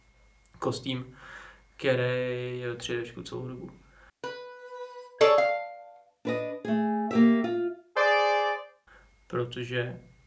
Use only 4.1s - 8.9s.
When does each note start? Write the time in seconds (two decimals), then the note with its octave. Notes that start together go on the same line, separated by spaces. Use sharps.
4.24 B4
5.21 G#4 A4 C#5 D5
5.38 F5
6.25 D4 B4 D#5
6.65 A3 G#4
7.11 A#3 G4 E5
7.44 F4
7.97 G#4 C5 D5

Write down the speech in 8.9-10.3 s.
Protože